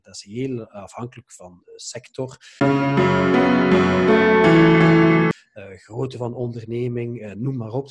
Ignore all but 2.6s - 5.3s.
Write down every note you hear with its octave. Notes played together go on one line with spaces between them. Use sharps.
C#3
F#2
B3
F#2
A3
E3
E3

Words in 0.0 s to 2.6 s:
Dat is heel afhankelijk van sector,